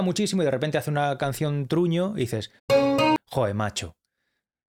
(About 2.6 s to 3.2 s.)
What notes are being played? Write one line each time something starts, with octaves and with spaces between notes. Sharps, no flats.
C#4
D#4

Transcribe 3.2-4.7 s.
joder, macho,